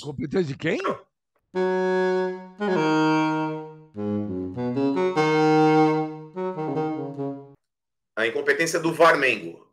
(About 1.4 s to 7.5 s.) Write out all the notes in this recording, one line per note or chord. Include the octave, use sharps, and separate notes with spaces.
F#3
G#3
F#3
D#3
G#2
F#2
B2
C#3
F#3
D#3
F#3
D#3
C#3
D#3
C#3
C#3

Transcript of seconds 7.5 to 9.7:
A incompetência do Varmengo.